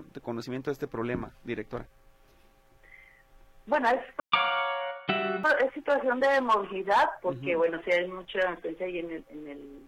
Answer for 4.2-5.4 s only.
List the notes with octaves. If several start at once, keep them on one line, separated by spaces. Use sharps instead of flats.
C#5 F5 F#5 A#5 D6
G3 F#4 E5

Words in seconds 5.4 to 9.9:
es situación de movilidad, porque bueno, sí hay mucha influencia ahí en el, en el,